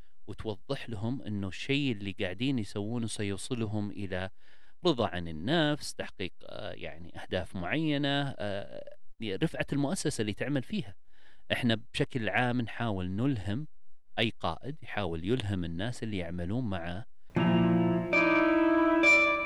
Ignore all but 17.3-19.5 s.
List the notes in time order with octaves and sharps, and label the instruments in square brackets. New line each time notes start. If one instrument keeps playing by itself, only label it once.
[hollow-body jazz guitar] A#2 [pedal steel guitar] F3 E4 A#5
[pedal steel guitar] D#4 [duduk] E4 [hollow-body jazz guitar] D5
[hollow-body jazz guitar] D5